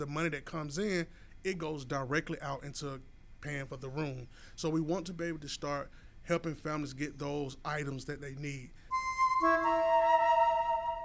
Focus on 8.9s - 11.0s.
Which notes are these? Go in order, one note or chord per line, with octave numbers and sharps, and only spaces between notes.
C6
E4 C#6
E5 A#5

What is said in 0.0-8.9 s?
the money that comes in, it goes directly out into paying for the room. So, we want to be able to start helping families get those items that they need,